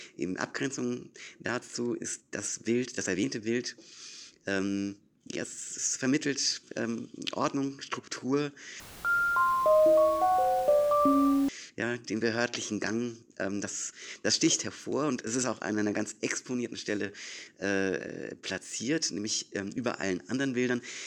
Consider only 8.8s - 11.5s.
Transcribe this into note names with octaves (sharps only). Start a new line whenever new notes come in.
F6
C6
D#5
E4
C#6
F#5
C5
D5
D6
C#4